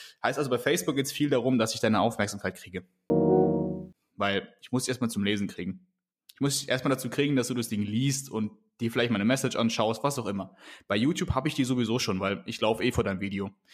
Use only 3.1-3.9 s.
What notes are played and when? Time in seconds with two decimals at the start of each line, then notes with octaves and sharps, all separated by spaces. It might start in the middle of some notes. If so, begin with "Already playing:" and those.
Already playing: E2 D#3 F#3 A#3
3.28 F#4